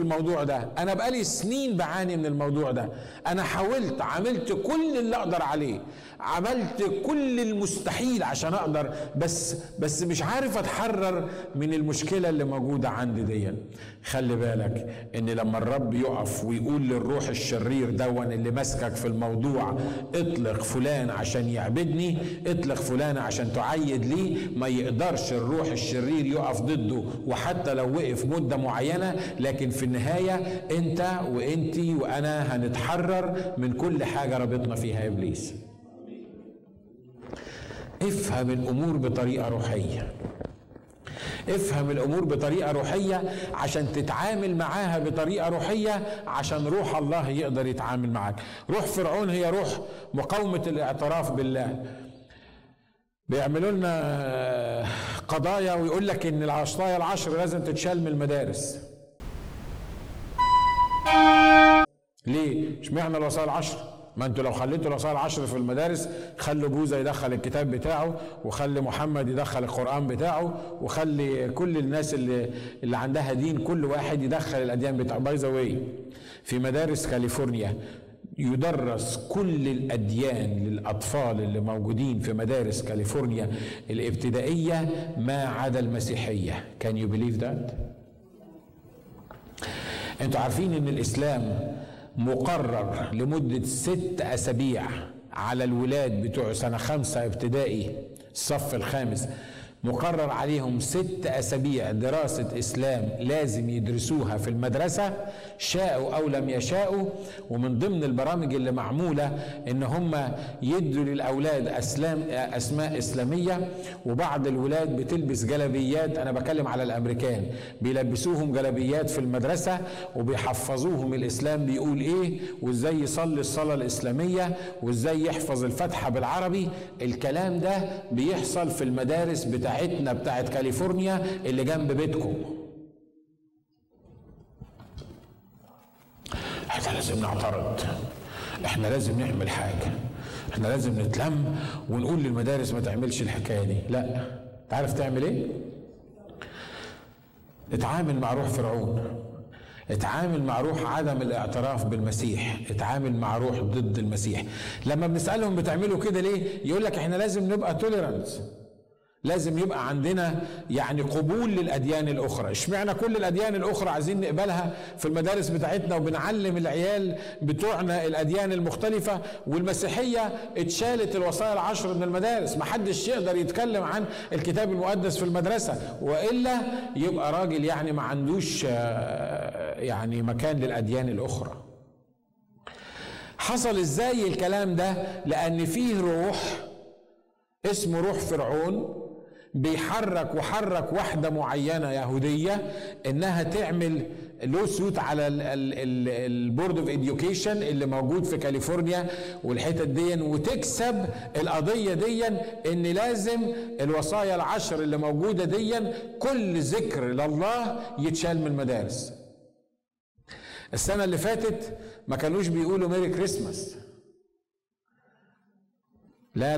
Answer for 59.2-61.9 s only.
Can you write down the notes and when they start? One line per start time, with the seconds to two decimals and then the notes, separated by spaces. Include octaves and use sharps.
60.38 B5
61.06 D#4 G5